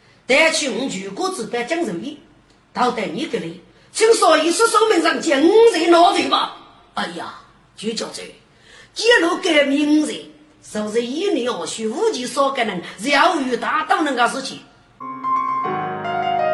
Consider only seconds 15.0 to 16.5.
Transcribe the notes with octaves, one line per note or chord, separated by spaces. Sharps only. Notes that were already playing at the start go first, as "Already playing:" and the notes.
Already playing: C#3 C4 C6 C#6
C6
C#6
C6
G#2 D#3 F#3 F#5
F5
F#5
F5
D#5